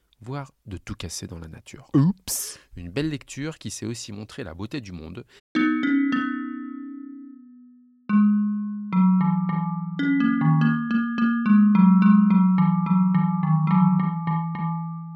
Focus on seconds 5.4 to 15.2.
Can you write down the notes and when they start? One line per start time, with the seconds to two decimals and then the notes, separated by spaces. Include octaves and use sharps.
5.55 B3 D#4
5.83 C#4
6.12 B3
8.09 G#3
8.93 F#3
9.21 E3
9.49 E3
9.99 C#4
10.20 A#3
10.41 D#3
10.61 A#3
10.91 A#3
11.18 A#3
11.46 G#3
11.75 F#3
12.02 G#3
12.30 F#3
12.58 E3
12.86 F#3
13.15 E3
13.43 D#3
13.67 F#3
13.71 E3
14.00 E3
14.27 E3
14.55 E3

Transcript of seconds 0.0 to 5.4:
voire de tout casser dans la nature. Oups Une belle lecture qui sait aussi montrer la beauté du monde